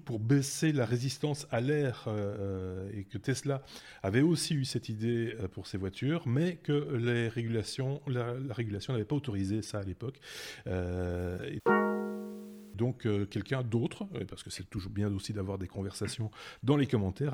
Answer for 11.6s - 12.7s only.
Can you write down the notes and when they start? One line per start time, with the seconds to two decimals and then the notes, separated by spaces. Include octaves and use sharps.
11.66 G#3 F#4 A#4